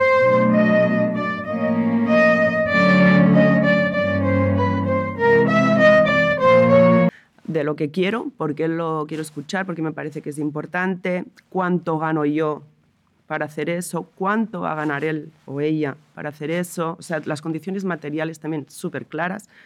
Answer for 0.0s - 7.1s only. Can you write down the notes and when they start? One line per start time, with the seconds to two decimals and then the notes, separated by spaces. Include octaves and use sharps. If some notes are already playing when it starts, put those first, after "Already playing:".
Already playing: C5
0.21 B2 F#3 A3 D4
0.52 D#5
1.15 D5
1.45 A2 F3 A#3 C#4 D#5
2.07 D#5
2.69 D3 F#3 A3 C#4 D5
3.30 D#5
3.62 D5
3.93 G2 E3 G3 A#3 C#4 D5
4.24 C5
4.55 B4
4.86 C5
5.16 C3 E3 G#3 A#4
5.48 E5
5.78 D#5
6.09 D5
6.40 A#2 F3 A#3 C5
6.71 C#5